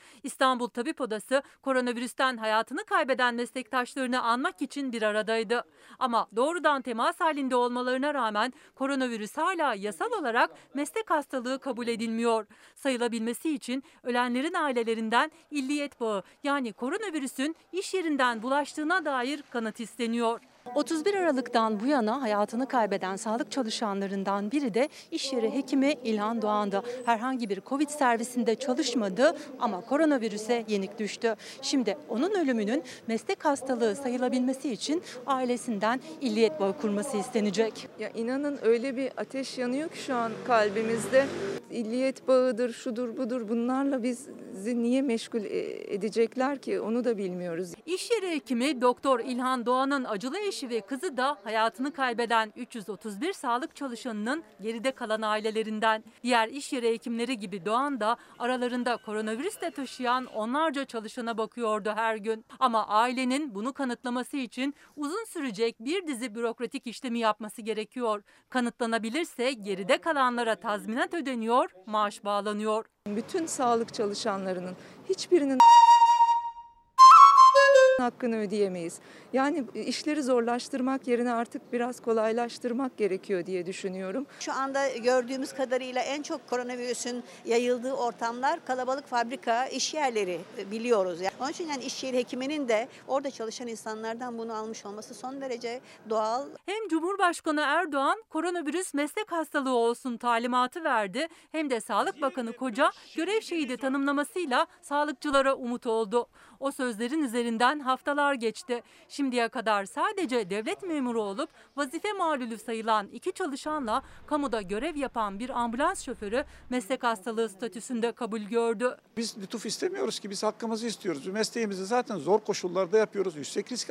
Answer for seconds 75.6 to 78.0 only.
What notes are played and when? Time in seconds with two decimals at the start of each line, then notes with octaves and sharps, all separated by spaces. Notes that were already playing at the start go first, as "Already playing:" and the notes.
Already playing: A#5
76.99 C6
77.11 E6
77.18 C#6
77.36 C6
77.55 C#5
77.73 C5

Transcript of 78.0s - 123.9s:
hakkını ödeyemeyiz. Yani işleri zorlaştırmak yerine artık biraz kolaylaştırmak gerekiyor diye düşünüyorum. Şu anda gördüğümüz kadarıyla en çok koronavirüsün yayıldığı ortamlar kalabalık fabrika, iş yerleri biliyoruz. Yani onun için yani iş yeri hekiminin de orada çalışan insanlardan bunu almış olması son derece doğal. Hem Cumhurbaşkanı Erdoğan koronavirüs meslek hastalığı olsun talimatı verdi hem de Sağlık Bakanı Koca görev şehidi tanımlamasıyla sağlıkçılara umut oldu. O sözlerin üzerinden haftalar geçti. Şimdiye kadar sadece devlet memuru olup vazife malulü sayılan iki çalışanla kamuda görev yapan bir ambulans şoförü meslek hastalığı statüsünde kabul gördü. Biz lütuf istemiyoruz ki biz hakkımızı istiyoruz. Mesleğimizi zaten zor koşullarda yapıyoruz. Yüksek risk